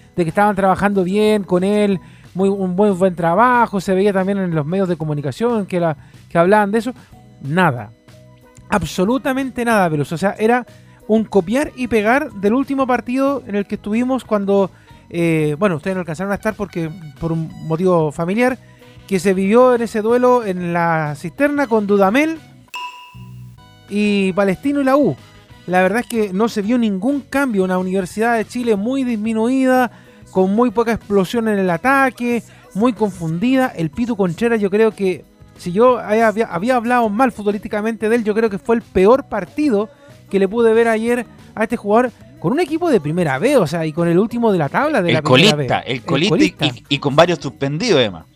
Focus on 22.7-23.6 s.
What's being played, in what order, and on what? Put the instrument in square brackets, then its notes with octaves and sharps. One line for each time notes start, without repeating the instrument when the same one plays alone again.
[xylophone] B5 E7
[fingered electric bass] B1